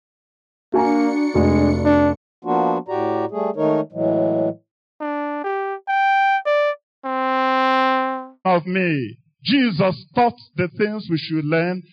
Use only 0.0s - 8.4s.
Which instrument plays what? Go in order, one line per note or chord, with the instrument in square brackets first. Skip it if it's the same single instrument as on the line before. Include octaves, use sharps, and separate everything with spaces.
[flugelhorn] A#3 [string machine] D4 C#7 [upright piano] F#4 G#5 A#5
[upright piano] F1 F#4 [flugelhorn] G#3
[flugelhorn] D4
[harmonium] F3 A#3 B3 D4 F4 F#4
A2 F#4 G4 D5 A#5
G3 A3 G#4
D#3 G#3 A3 D#4 A#4 C#5
A2 E3 F#3 G#3
[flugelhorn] D4
G4
G5
D5
[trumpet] C4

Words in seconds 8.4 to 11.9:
of me. Jesus taught the things we should learn